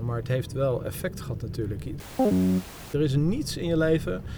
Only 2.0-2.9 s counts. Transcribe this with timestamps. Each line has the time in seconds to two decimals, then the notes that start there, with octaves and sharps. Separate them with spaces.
2.19 C4
2.25 G#3
2.31 F#2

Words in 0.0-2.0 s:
Maar het heeft wel effect gehad natuurlijk.